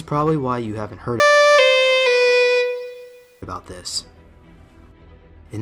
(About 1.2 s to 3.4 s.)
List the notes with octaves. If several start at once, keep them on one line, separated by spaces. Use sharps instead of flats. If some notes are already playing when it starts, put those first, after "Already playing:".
Already playing: D5
C5
B4